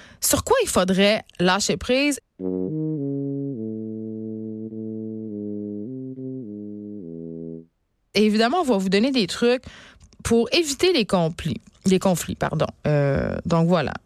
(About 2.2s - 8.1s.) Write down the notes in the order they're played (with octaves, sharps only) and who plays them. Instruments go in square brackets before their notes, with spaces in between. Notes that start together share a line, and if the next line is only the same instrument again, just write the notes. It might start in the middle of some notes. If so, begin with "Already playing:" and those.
[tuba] F#2
D#3
C#3
A2
A2
G#2
C3
C3
G#2
E2